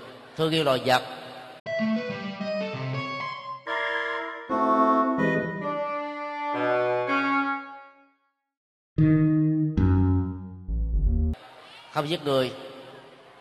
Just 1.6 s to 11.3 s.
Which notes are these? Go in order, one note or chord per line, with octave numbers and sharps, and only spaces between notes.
E5
A3
B4
G3
D#5
A4
C3
C#5
C6
E4 A#4 D5 A#5 C6 G#6
A3 C4 E4 F#4
E3 G3 G#3 B4 D#5
D4
B2
C#4
D#3
F#2
A1
G1
D#2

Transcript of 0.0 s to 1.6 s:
Thương yêu loài vật,